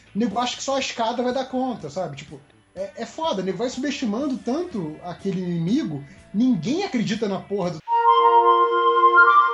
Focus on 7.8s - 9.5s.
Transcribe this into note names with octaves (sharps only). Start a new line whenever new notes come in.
A#4 A#5
C6
F4
A#5
A#4 C6
F4
F4
F6
A#4
D6
C6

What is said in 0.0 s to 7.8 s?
O nego acha que só a escada vai dar conta, sabe? Tipo, é, é foda, o nego vai subestimando tanto aquele inimigo, ninguém acredita na porra do